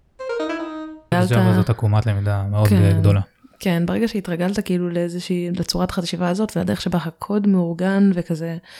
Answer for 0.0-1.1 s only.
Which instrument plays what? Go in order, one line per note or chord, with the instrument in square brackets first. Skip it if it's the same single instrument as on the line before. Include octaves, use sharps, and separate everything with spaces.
[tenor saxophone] C5
A#4
D#4
E4
D#4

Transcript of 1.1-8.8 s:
ארקס ג'אווה זאת עקומת למידה מאוד כן, גדולה. כן, ברגע שהתרגלת כאילו לאיזושהי, לצורת החשיבה הזאת, והדרך שבה הקוד מאורגן וכזה,